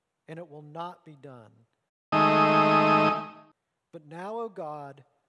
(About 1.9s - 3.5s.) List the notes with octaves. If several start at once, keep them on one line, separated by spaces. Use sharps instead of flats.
D#3 G#3 A3 D#4 E5 D#6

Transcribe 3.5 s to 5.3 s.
But now, O God,